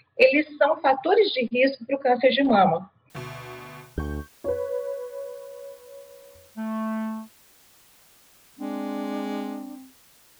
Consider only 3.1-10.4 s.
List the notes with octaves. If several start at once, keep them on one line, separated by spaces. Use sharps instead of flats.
D2 B2
D2 C#6 G6
B4 C#5
A3
G#3 C4 D4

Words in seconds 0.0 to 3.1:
eles são fatores de risco para o câncer de mama.